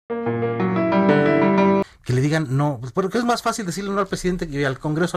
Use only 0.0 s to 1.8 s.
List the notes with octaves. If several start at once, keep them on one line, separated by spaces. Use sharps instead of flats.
A#3
A#2
A#3
F#3
E4
G3
D3
E4
G3
G3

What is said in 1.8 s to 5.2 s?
que le digan no, porque es más fácil decirle no al presidente y al Congreso